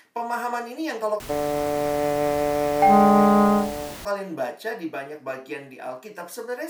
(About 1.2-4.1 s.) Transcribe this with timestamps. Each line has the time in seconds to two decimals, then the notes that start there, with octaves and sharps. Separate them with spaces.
1.30 D3
2.82 G#3 G5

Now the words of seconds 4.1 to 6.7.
kalian baca di banyak bagian di Alkitab sebenarnya